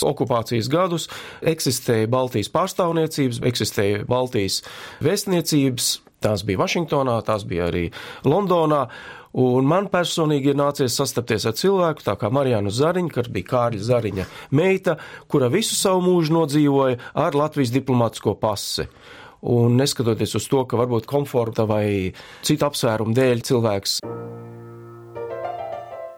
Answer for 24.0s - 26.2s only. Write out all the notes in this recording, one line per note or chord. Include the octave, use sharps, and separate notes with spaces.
A#1 A#2 F3 A#4 D5
A#4 D5
C5 E5
D5 F5
E5 G5
D5 F5
C5 E5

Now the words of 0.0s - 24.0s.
okupācijas gadus eksistēja Baltijas pārstāvniecības, eksistēja Baltijas vēstniecības, tās bija Vašingtonā, tās bija arī Londonā. Un man personīgi ir nācies sastapties ar cilvēku, tā kā Marijānu Zariņu, kas bija Kārļa Zariņa meita, kura visu savu mūžu nodzīvoja ar Latvijas diplomātsko pasi. Un neskatoties uz to, ka varbūt komforta vai citu apsvērumu dēļ cilvēks